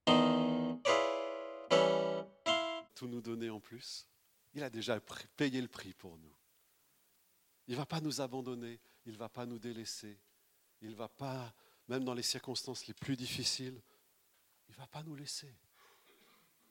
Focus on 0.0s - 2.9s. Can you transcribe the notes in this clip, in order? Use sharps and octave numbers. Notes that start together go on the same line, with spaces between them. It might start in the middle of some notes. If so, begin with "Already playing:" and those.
E2 D#3 D#4 D#5 A5 C6
E4 F4 G#4 B4 C#5 D5
E3 G3 C#4 A4 B4 C#5
E4 E5 F5 C6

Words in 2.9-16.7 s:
tout nous donner en plus? Il a déjà payé le prix pour nous. Il ne va pas nous abandonner, il ne va pas nous délaisser, il ne va pas, même dans les circonstances les plus difficiles, il ne va pas nous laisser.